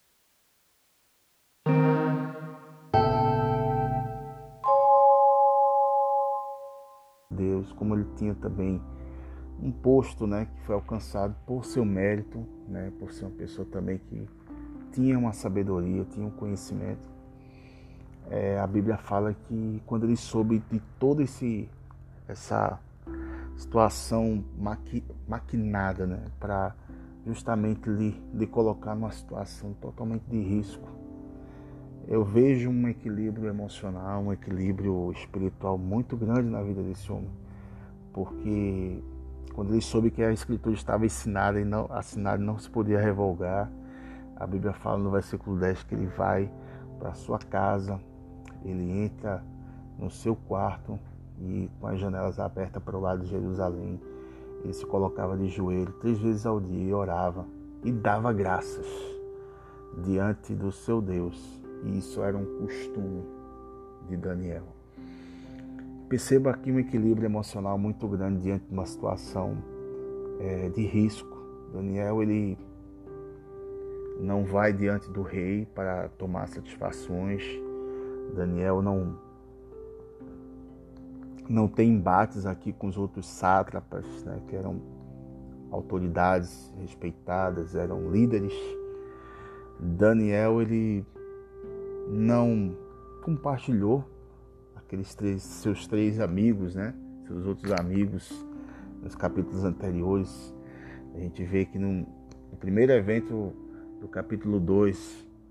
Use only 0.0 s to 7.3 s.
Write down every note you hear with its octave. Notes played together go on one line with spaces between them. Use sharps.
D#3 C4 A#4
G#1 A#2 C#3 B3 A4 E5 G5
C#5 G#5 C6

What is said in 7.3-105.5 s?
Deus, como ele tinha também um posto, né, que foi alcançado por seu mérito, né, por ser uma pessoa também que tinha uma sabedoria, tinha um conhecimento. É, a Bíblia fala que quando ele soube de todo esse essa situação maqui, maquinada, né, para justamente lhe, lhe colocar numa situação totalmente de risco. Eu vejo um equilíbrio emocional, um equilíbrio espiritual muito grande na vida desse homem, porque quando ele soube que a escritura estava ensinada e não assinada não se podia revogar, a Bíblia fala no versículo 10 que ele vai para sua casa, ele entra no seu quarto, e com as janelas abertas para o lado de Jerusalém, ele se colocava de joelho três vezes ao dia e orava e dava graças diante do seu Deus. E isso era um costume de Daniel. Perceba aqui um equilíbrio emocional muito grande diante de uma situação é, de risco. Daniel ele não vai diante do rei para tomar satisfações. Daniel não não tem embates aqui com os outros sátrapas, né, que eram autoridades respeitadas, eram líderes. Daniel ele não compartilhou aqueles três, seus três amigos, né, seus outros amigos nos capítulos anteriores. A gente vê que no, no primeiro evento do capítulo 2